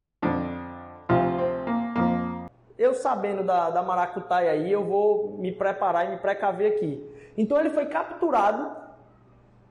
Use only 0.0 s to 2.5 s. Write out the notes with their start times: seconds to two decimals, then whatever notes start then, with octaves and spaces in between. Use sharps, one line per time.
0.22 F2 D3 F3 D4
1.09 D2 C3 F3 F4
1.38 C4
1.67 A#3
1.96 F2 F3 A#3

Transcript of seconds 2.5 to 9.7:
eu sabendo da, da maracutaia aí, eu vou me preparar e me precaver aqui. Então ele foi capturado